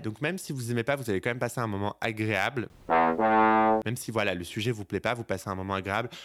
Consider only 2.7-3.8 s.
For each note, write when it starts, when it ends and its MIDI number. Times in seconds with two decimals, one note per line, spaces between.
2.88 3.10 40
3.19 3.77 45